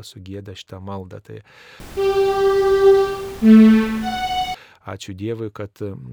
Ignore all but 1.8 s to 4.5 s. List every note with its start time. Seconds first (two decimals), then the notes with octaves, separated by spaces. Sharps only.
1.95 G4
3.41 A3
4.00 F#5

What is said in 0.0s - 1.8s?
sugėda šitą maldą. Tai